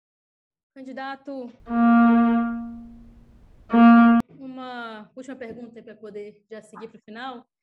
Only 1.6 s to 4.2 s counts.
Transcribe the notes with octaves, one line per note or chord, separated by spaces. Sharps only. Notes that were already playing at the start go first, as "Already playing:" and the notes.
A#3
A#3